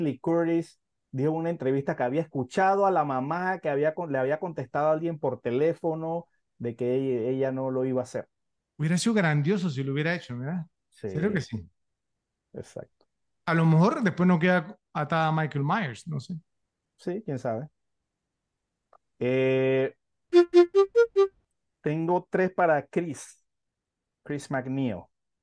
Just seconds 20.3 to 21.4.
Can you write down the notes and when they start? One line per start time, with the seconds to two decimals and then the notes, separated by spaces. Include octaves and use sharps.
20.33 F4
20.54 F4
20.75 G4
20.95 A#4
21.16 G4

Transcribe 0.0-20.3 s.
Lee Curtis dijo en una entrevista que había escuchado a la mamá, que había, le había contestado a alguien por teléfono de que ella, ella no lo iba a hacer. Hubiera sido grandioso si lo hubiera hecho, ¿verdad? Sí, Creo que sí. exacto. A lo mejor después no queda atada a Michael Myers, no sé. Sí, quién sabe. Eh,